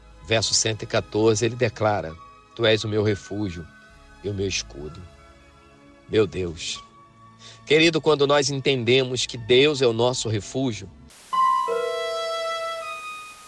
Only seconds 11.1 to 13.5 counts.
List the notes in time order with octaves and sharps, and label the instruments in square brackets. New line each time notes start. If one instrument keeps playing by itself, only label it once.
[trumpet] B5 [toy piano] C6
[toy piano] A#4 B4 [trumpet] E5
[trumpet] D#6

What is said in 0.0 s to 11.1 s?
verso 114, ele declara: Tu és o meu refúgio e o meu escudo. Meu Deus. Querido, quando nós entendemos que Deus é o nosso refúgio,